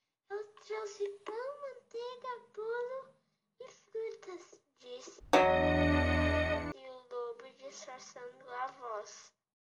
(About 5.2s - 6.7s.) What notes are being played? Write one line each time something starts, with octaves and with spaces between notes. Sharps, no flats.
E2 F#3 D4 D#5 C#7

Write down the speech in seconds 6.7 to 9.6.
o lobo disfarçando a voz.